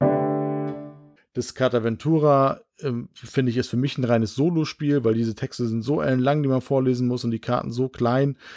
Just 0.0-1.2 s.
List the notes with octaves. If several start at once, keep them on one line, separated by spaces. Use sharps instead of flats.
D3 A3 D4 G4 B4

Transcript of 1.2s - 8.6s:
Das Cartaventura, ähm, finde ich, ist für mich ein reines Solospiel, weil diese Texte sind so ellenlang, die man vorlesen muss und die Karten so klein